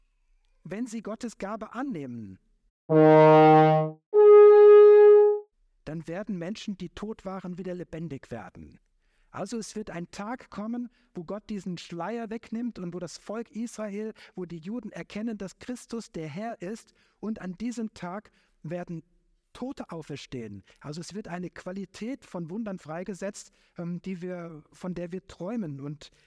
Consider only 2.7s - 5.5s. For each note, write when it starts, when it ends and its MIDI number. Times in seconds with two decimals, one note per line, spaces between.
2.91 3.83 51
4.15 5.35 68